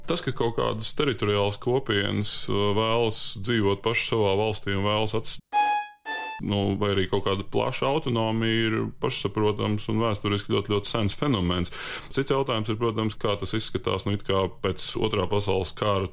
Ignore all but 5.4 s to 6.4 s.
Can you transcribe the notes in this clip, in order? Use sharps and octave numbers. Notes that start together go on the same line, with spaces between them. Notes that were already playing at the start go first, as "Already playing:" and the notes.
G#5
A5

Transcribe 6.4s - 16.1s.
nu, vai arī kaut kāda plaša autonomija, ir pašsaprotams un vēsturiski ļoti, ļoti sens fenomens. Cits jautājums ir, protams, kā tas izskatās nu, pēc otrā pasaules kara.